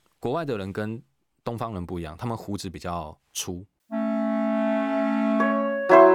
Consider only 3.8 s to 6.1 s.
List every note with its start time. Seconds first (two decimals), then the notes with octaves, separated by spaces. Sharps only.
3.92 A3 C#4
5.40 C#5
5.89 F#3 E4 C5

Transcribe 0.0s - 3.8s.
国外的人跟东方人不一样，他们胡子比较粗，